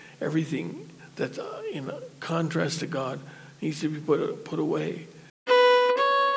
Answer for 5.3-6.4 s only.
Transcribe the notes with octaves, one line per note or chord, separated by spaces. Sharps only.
B4
C#5